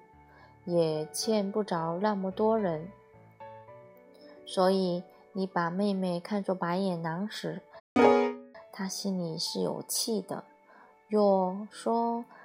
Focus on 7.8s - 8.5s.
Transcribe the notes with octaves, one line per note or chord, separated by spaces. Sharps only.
B3 G#4 A#4 C#5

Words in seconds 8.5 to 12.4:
他心里是有气的。若说